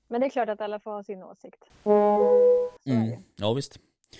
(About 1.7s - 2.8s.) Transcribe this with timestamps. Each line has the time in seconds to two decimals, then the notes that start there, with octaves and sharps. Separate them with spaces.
1.86 G#3
2.20 B4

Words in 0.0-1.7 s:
Men det är klart att alla får ha sin åsikt.